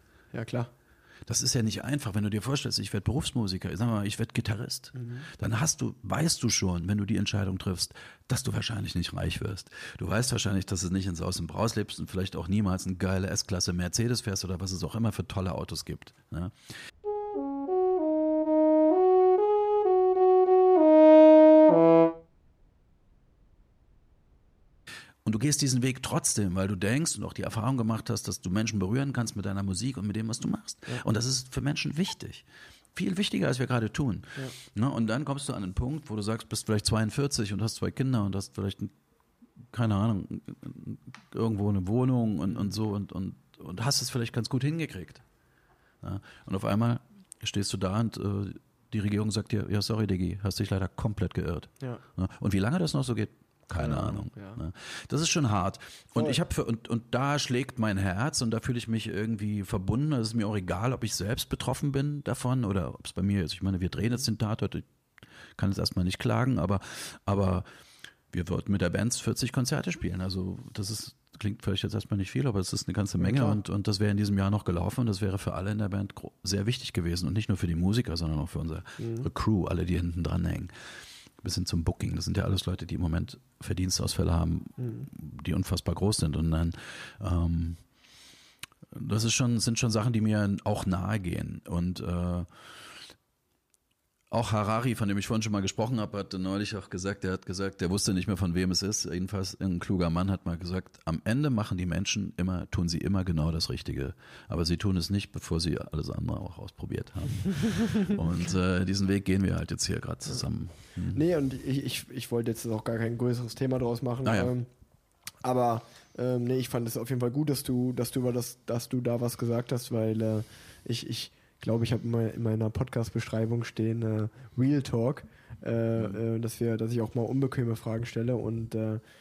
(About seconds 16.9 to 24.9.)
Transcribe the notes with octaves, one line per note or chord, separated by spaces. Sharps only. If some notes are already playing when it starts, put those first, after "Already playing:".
G#4
C#4
F#4
D#4
D#4
F#4
G#4
F#4
F#4
F#4
D#4
E3